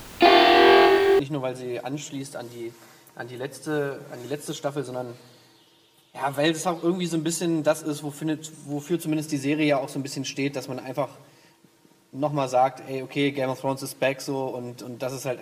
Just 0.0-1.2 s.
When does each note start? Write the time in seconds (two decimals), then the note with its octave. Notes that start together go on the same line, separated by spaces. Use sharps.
0.22 F4 G4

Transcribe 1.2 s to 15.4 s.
nicht nur, weil sie anschließt an die, an die, letzte, an die letzte Staffel, sondern ja, weil es auch irgendwie so ein bisschen das ist, wofür, wofür zumindest die Serie ja auch so ein bisschen steht, dass man einfach nochmal sagt, ey, okay, Game of Thrones ist back so und, und das ist halt